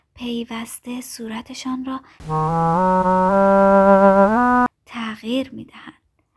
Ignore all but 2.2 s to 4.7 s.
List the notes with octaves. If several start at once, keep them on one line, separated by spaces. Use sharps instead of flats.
D#3
E3
F#3
F#3
G3
A3
B3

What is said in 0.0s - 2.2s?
پیوسته صورتشان را